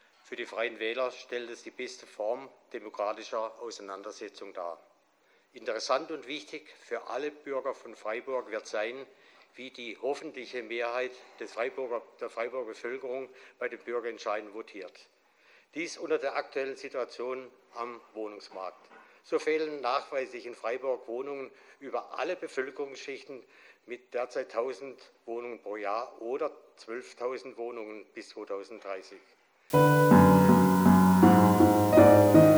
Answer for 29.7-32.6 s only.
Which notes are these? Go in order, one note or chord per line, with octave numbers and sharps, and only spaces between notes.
D3 B4
F#2
F#2
F#2
G#2
G#2
D#5
G#2 D5
D#3 D#5